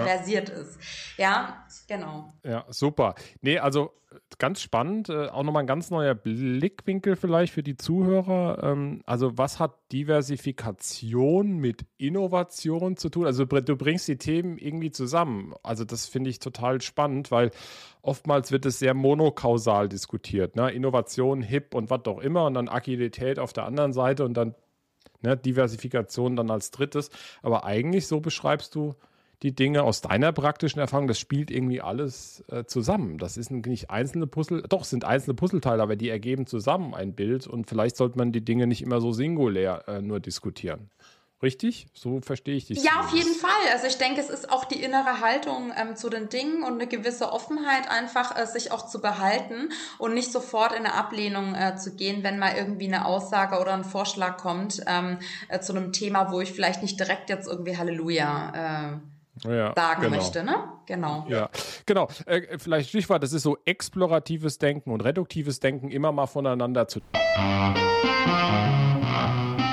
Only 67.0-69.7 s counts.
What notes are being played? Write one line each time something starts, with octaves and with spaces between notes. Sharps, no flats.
E5
G2
A#4
C4
F3
G#2
C#3
B1
B2
C4